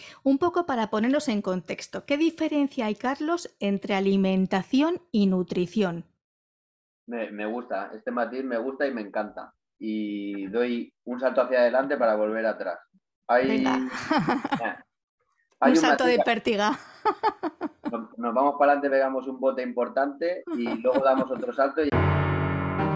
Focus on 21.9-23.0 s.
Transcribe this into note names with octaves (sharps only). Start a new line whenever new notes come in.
F#1 F#2 D3
D#3 G3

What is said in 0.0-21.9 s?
un poco para ponernos en contexto, ¿qué diferencia hay, Carlos, entre alimentación y nutrición? Me, gusta, este matiz me gusta y me encanta. Y doy un salto hacia adelante para volver atrás. Hay, un, salto de pértiga. Nos, nos, vamos para adelante, pegamos un bote importante y luego damos otro salto y